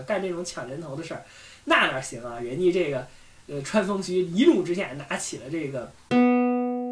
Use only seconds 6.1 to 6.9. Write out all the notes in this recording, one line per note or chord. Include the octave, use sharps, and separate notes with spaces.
B3